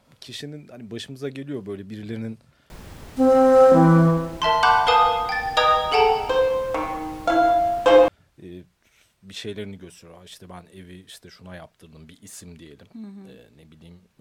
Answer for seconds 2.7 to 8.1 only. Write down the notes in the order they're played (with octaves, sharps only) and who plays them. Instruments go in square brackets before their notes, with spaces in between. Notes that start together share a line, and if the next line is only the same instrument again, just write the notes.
[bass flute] C4
E3
[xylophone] A#4 E5 A5 C6
F#5 A5 B5 D6 F#6 G6
A#4 B4 F5 G#5 A5 D#6
G5 A6
B4 D#5 G5 A#5 D#6 G#6
G#4 A4 F#5 G5 A5 A#5
[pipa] C5
D#3
E4 F5
D#4 F4 G#4 C5